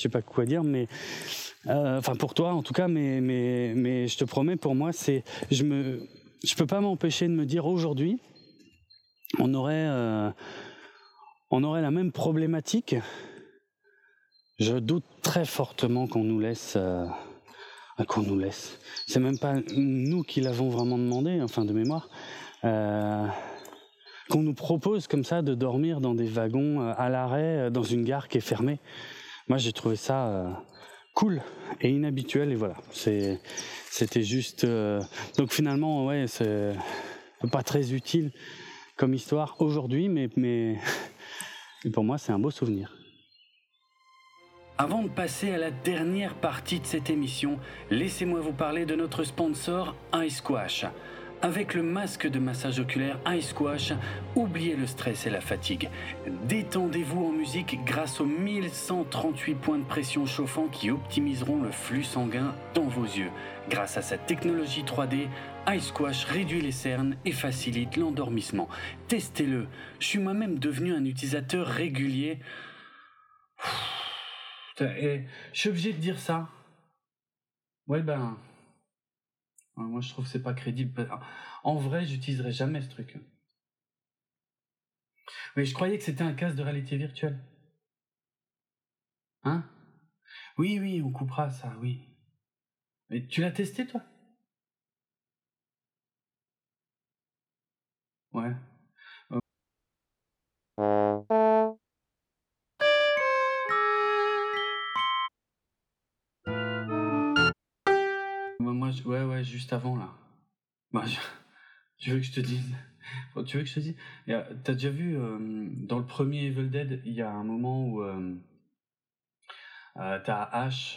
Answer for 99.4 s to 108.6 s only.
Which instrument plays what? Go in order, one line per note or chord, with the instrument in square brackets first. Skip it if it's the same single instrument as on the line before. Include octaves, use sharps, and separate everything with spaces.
[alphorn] G#2
A3
[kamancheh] D5 [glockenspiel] G#6
[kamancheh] C5 [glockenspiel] C#7
[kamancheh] G#4 [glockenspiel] D6 E6 A#6
[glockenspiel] B6 G7
C6 C#7 G7
[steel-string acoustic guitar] A2 [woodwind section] F4 B4 F6
[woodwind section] C3 A4 D#6 [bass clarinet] D#4
[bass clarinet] D4
[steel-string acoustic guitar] E2 B2 [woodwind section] A4 [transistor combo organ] F6
[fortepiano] G4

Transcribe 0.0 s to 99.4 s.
sais pas quoi dire, mais euh, enfin pour toi en tout cas, mais mais mais je te promets, pour moi, c'est, je me, je peux pas m'empêcher de me dire aujourd'hui, on aurait, euh, on aurait la même problématique. Je doute très fortement qu'on nous laisse qu'on nous laisse. C'est même pas nous qui l'avons vraiment demandé, enfin de mémoire. Euh, qu'on nous propose comme ça de dormir dans des wagons euh, à l'arrêt euh, dans une gare qui est fermée. Moi j'ai trouvé ça euh, cool et inhabituel et voilà. C'est c'était juste donc finalement ouais c'est pas très utile comme histoire aujourd'hui mais mais pour moi c'est un beau souvenir. Avant de passer à la dernière partie de cette émission, laissez-moi vous parler de notre sponsor iSquash. Avec le masque de massage oculaire iSquash, oubliez le stress et la fatigue. Détendez-vous en musique grâce aux 1138 points de pression chauffants qui optimiseront le flux sanguin dans vos yeux. Grâce à sa technologie 3D, iSquash réduit les cernes et facilite l'endormissement. Testez-le. Je suis moi-même devenu un utilisateur régulier. Je suis obligé de dire ça. Ouais, ben. Moi, je trouve que c'est pas crédible. En vrai, j'utiliserai jamais ce truc. Mais je croyais que c'était un casque de réalité virtuelle. Hein? Oui, oui, on coupera ça, oui. Mais tu l'as testé, toi? Ouais. Euh,